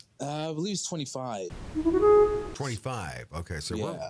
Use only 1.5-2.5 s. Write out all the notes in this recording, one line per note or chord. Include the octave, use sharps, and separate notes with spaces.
D#4
E4
F#4
G#4